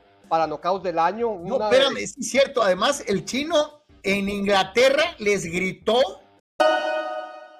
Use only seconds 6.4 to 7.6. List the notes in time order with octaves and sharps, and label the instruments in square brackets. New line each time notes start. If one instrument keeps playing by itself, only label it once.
[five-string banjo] D#5 F#5 A#5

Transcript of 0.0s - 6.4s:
para knockouts del año. No, espérame, es cierto. Además, el chino en Inglaterra les gritó